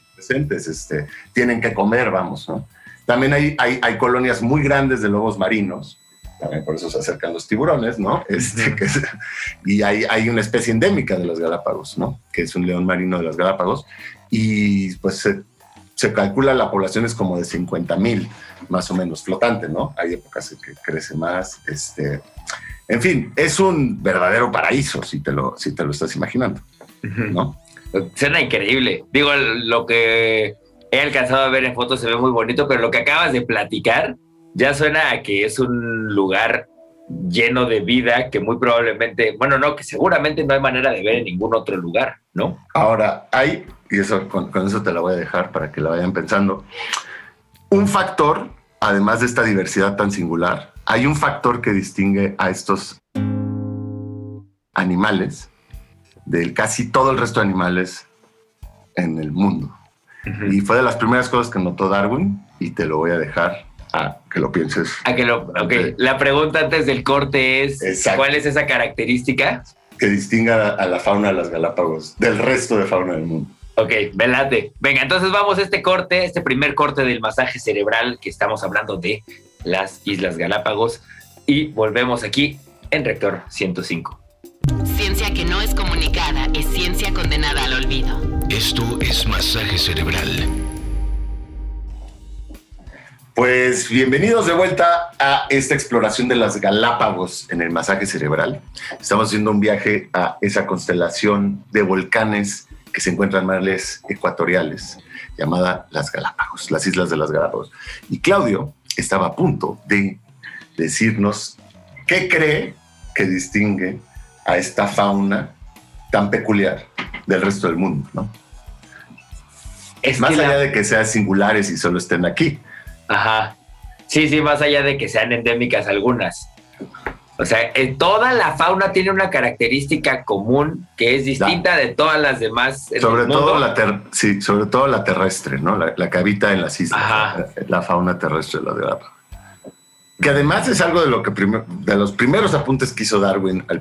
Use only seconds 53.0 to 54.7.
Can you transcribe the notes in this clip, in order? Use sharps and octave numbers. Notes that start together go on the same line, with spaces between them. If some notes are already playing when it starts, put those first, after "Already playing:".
G#2 C4 D4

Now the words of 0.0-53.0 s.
presentes este, tienen que comer, vamos, ¿no? También hay, hay, hay colonias muy grandes de lobos marinos, también por eso se acercan los tiburones, ¿no? Este, que y hay, hay una especie endémica de los Galápagos, ¿no? Que es un león marino de los Galápagos. Y pues se, se calcula la población es como de 50 mil, más o menos, flotante, ¿no? Hay épocas en que crece más. Este, en fin, es un verdadero paraíso, si te lo, si te lo estás imaginando, ¿no? Suena increíble. Digo, lo que he alcanzado a ver en fotos se ve muy bonito, pero lo que acabas de platicar ya suena a que es un lugar lleno de vida que muy probablemente, bueno, no, que seguramente no hay manera de ver en ningún otro lugar, ¿no? Ahora, hay, y eso con, eso te la voy a dejar para que la vayan pensando, un factor, además de esta diversidad tan singular, hay un factor que distingue a estos